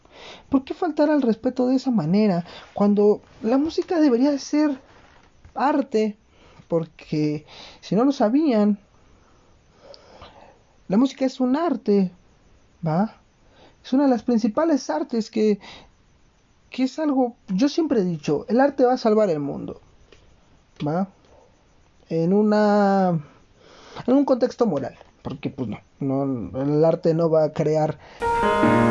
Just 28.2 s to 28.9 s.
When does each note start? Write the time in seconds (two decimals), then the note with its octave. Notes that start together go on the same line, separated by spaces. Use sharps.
28.22 A#4
28.43 G#3
28.63 A#2